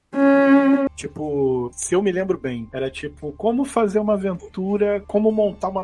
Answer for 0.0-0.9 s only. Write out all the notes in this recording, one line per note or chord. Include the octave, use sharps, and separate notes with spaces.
C#4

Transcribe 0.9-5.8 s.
Tipo, se eu me lembro bem, era tipo, como fazer uma aventura, como montar uma